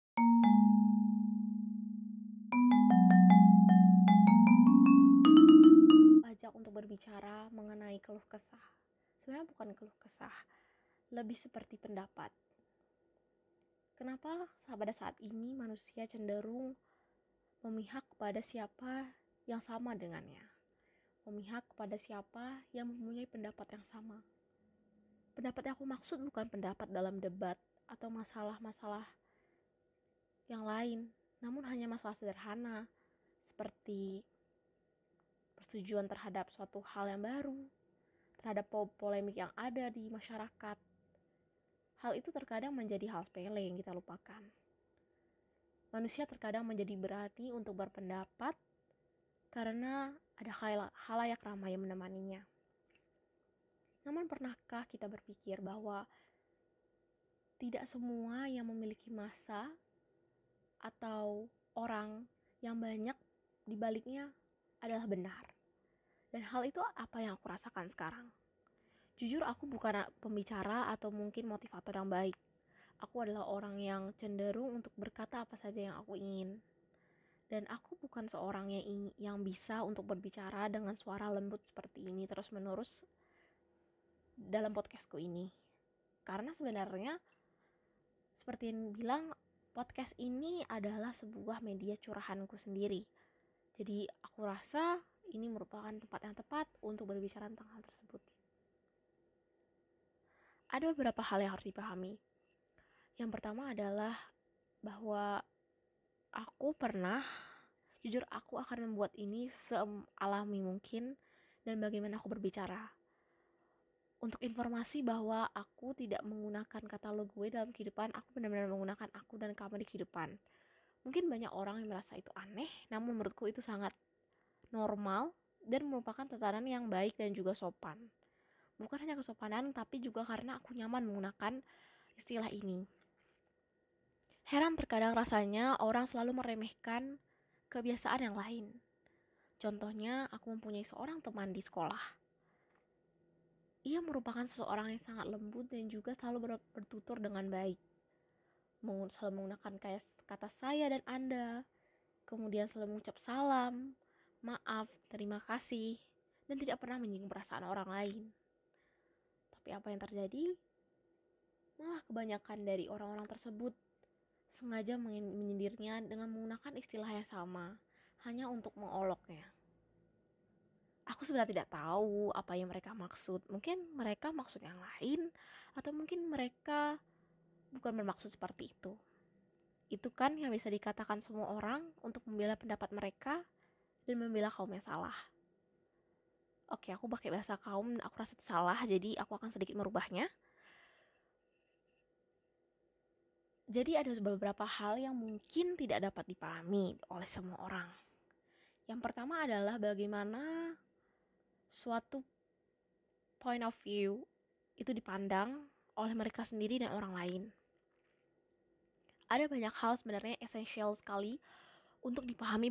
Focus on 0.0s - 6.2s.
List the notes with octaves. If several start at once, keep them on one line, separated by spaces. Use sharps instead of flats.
A#3
G#3
B3
G#3
F#3
F#3
G#3
F#3
G#3
A#3
B3
C#4
C#4
D#4
E4
D#4
E4
D#4